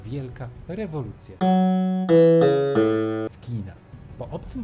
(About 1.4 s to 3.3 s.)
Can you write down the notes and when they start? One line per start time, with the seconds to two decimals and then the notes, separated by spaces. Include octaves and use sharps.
1.41 F#3
2.09 E3
2.42 C#3
2.75 A2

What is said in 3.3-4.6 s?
w kinach. Po obcym